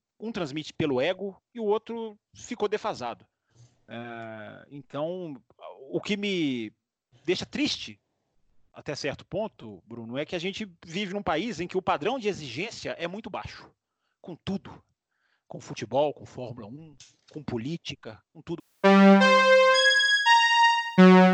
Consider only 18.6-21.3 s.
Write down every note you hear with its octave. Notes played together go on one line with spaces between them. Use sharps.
G3
C5
G#6
A#5
F#3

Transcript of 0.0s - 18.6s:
um transmite pelo ego e o outro ficou defasado. É, então, o que me deixa triste até certo ponto, Bruno, é que a gente vive num país em que o padrão de exigência é muito baixo, com tudo. Com futebol, com Fórmula 1, com política, com tudo.